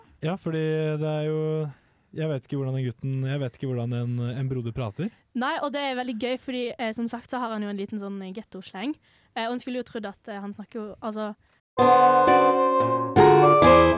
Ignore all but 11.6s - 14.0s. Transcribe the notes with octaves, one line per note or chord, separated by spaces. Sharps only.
D3 B3 C5
C#4 F#4 D5
A#2
D3 F4 F#4 G#4 A#5
D5
E2 E4 G#4 C5